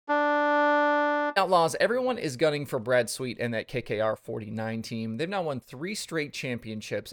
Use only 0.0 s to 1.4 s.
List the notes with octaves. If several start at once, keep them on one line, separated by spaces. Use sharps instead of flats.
D4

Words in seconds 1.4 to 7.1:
Outlaws, everyone is gunning for Brad Sweet and that KKR 49 team. They've now won three straight championships